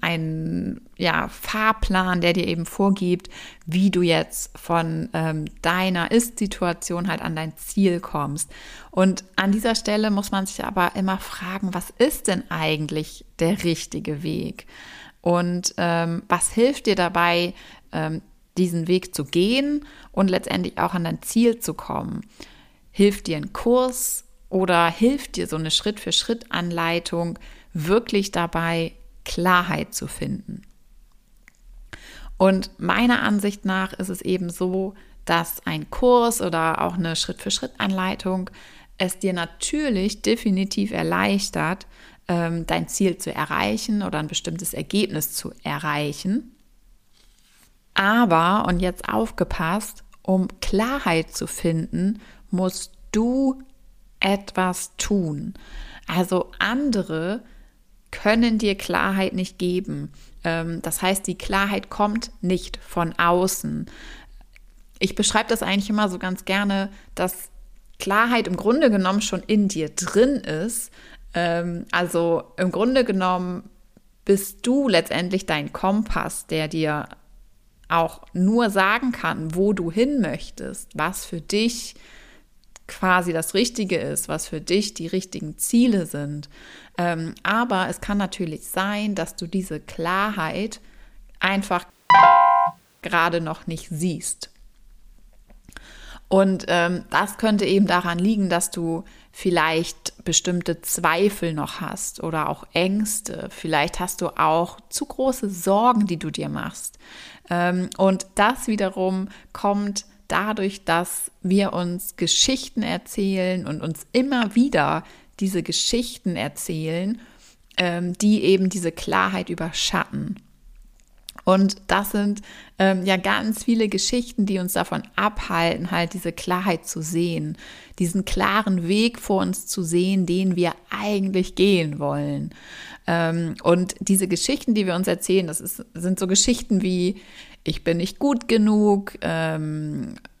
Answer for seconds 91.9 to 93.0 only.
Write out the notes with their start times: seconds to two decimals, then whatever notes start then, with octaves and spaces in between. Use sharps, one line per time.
92.10 B5
92.14 G5
92.19 C6
92.23 F5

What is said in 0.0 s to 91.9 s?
ein, ja, Fahrplan, der dir eben vorgibt, wie du jetzt von ähm, deiner Ist-Situation halt an dein Ziel kommst. Und an dieser Stelle muss man sich aber immer fragen, was ist denn eigentlich der richtige Weg? Und ähm, was hilft dir dabei, ähm, diesen Weg zu gehen und letztendlich auch an dein Ziel zu kommen? Hilft dir ein Kurs oder hilft dir so eine Schritt-für-Schritt-Anleitung, wirklich dabei, Klarheit zu finden. Und meiner Ansicht nach ist es eben so, dass ein Kurs oder auch eine Schritt-für-Schritt-Anleitung es dir natürlich definitiv erleichtert, ähm, dein Ziel zu erreichen oder ein bestimmtes Ergebnis zu erreichen. Aber, und jetzt aufgepasst, um Klarheit zu finden, musst du etwas tun. Also andere können dir Klarheit nicht geben. Ähm, das heißt, die Klarheit kommt nicht von außen. ich beschreibe das eigentlich immer so ganz gerne, dass Klarheit im Grunde genommen schon in dir drin ist. Ähm, also im Grunde genommen bist du letztendlich dein Kompass, der dir auch nur sagen kann, wo du hin möchtest, was für dich quasi das Richtige ist, was für dich die richtigen Ziele sind. Ähm, aber es kann natürlich sein, dass du diese Klarheit einfach